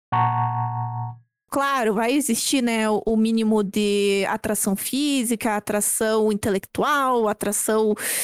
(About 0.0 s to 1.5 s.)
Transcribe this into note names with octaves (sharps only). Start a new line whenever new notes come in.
A#2 F#5 A5 A#5 C#6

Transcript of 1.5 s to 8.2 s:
Claro, vai existir, né, o, mínimo de atração física, atração intelectual, atração